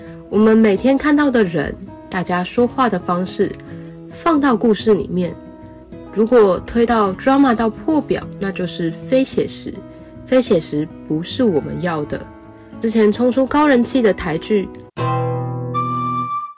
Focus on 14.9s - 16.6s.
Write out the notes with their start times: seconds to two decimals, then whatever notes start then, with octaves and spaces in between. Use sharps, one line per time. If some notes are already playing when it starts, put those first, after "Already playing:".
14.97 E2 B2 C4
15.74 D6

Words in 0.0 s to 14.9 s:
我们每天看到的人，大家说话的方式，放到故事里面，如果推到 drama 到破表，那就是非写实。非写实不是我们要的。之前冲出高人气的台剧